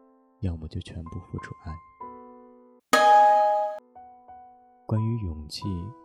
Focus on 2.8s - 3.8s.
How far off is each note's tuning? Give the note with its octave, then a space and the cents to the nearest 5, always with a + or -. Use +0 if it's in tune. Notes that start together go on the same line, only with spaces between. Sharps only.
D#5 +0 G#5 +0 D#6 +15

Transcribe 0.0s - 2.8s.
要么就全部付出爱。